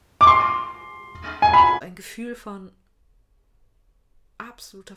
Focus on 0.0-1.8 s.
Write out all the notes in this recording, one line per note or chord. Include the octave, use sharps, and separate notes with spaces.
D6
C6
G#5
B5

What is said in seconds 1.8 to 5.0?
ein Gefühl von absoluter